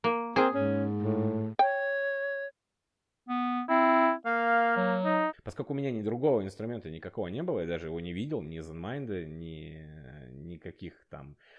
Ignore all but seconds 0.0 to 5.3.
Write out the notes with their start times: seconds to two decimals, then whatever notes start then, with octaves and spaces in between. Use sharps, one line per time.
0.04 A#3
0.36 C4 G#4 A#4
0.54 G#2 C#4
1.03 A2
1.59 C#5 G5
3.29 B3
3.69 C4 E4
4.26 A#3 F5
4.77 F#3
5.05 D#4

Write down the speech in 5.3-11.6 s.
Поскольку у меня ни другого инструмента никакого не было, я даже его не видел, ни ZenMind, ни никаких там